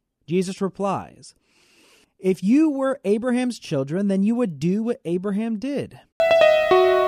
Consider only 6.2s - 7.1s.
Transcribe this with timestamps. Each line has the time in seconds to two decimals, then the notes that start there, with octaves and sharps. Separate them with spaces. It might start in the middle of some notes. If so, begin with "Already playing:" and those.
Already playing: E5 F#5
6.31 E5
6.41 D#5
6.71 F#4